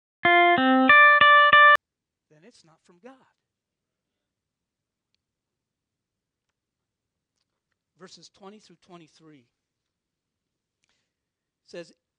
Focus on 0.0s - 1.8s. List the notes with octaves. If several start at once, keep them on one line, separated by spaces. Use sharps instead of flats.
F4
C4
D5
D5
D5